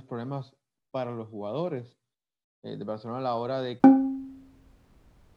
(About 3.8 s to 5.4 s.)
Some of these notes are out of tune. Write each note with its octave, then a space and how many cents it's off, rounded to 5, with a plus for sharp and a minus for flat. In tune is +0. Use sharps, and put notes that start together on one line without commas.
C4 +40